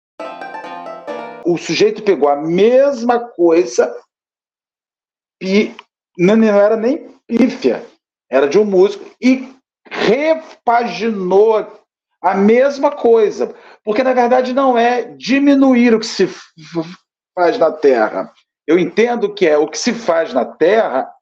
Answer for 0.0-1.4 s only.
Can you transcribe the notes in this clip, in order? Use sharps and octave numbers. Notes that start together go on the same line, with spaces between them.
F3 C4 E5
G5
A5
F3 C4
E5
E3 A#3 D4 D5
A#4